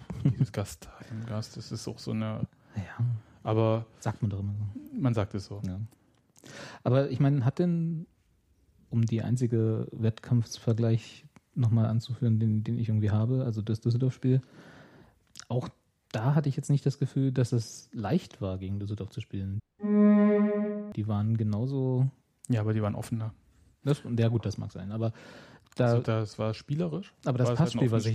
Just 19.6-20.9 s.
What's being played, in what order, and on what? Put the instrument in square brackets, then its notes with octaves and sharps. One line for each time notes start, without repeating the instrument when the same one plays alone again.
[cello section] G#3